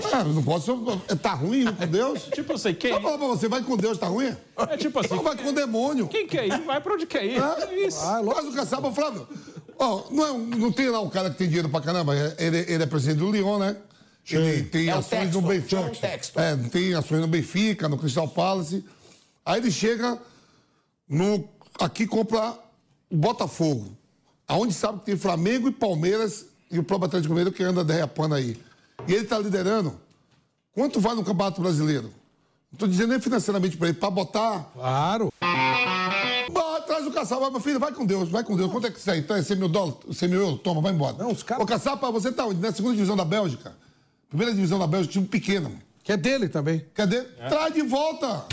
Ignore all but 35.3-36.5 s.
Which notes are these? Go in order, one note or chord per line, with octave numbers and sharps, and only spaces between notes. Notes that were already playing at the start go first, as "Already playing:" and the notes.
F3
C3
B3
F#3
G3
B3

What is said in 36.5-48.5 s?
Bah, traz o caçapa, meu filho, vai com Deus, vai com Deus. Quanto é que isso aí? Então é 100 mil dólares, 100 mil euros? Toma, vai embora. Não, os caras- Ô, caçapa, você tá onde? Na segunda divisão da Bélgica? Primeira divisão da Bélgica, time pequeno. Que é dele também. Cadê? Traz de volta.